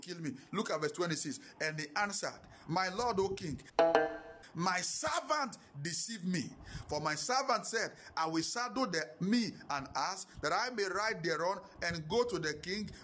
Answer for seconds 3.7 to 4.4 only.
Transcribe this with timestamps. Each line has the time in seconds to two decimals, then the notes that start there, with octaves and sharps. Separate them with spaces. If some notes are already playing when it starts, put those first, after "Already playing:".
3.79 E3
3.95 D#3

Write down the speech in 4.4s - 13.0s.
my servant deceived me. For my servant said, I will saddle the, me an ass that I may ride thereon and go to the king